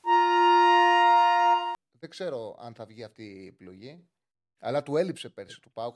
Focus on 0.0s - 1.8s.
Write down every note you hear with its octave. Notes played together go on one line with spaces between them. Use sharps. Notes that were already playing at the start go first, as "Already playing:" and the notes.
F4 A#5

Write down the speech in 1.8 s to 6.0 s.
Δεν ξέρω αν θα βγει αυτή η επιλογή. Αλλά του έλειψε πέρσι του Πάουκ.